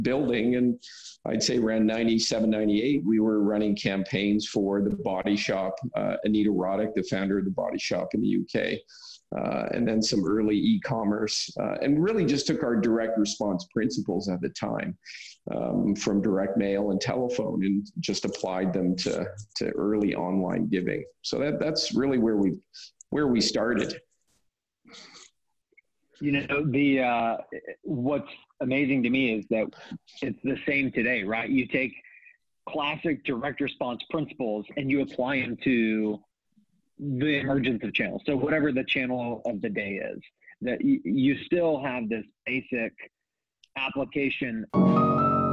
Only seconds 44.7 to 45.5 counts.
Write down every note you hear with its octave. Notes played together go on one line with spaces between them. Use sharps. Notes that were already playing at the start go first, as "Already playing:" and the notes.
F#1 F#2 D#3 C#6
D#6
E6